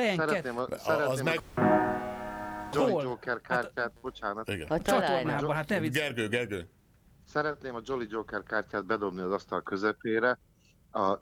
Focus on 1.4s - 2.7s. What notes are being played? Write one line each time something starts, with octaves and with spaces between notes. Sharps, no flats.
G#2 B2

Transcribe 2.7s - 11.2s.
Jolly hol? Joker kártyát, bocsánat. Igen. Találnám. csatornában, hát ne vicc. Gergő, Gergő. Szeretném a Jolly Joker kártyát bedobni az asztal közepére. A